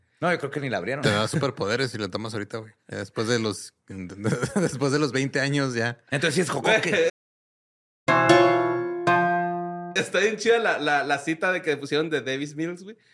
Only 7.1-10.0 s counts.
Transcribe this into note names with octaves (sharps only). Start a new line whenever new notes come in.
B2 E3 C5
F4 C#5 C#6
F3